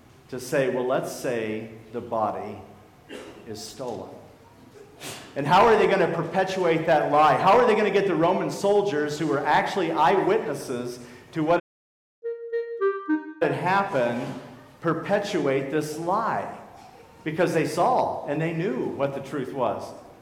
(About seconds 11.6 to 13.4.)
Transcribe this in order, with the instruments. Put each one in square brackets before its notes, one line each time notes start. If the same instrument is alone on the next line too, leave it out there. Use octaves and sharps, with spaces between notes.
[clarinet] A#4
A#4
G4
D#4